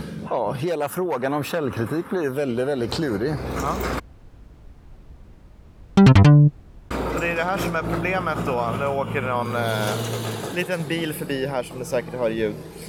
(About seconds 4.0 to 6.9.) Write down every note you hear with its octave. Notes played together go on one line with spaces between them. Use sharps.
G3
C3
G2
D3